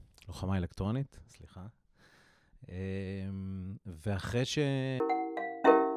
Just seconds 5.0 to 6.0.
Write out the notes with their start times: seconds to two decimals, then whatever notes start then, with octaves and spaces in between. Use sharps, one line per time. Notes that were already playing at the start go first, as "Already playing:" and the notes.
Already playing: C#4 E4 G4 A#4
5.09 F#5
5.37 F5
5.64 C#4 E4 G4 A#4 E5